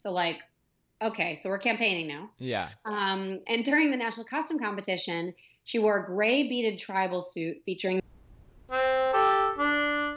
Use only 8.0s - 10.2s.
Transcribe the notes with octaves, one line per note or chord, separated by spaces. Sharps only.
C4
G4 A4
D4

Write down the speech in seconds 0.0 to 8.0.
So, like, okay, so we're campaigning now. Yeah. Um, and during the national costume competition, she wore a gray beaded tribal suit featuring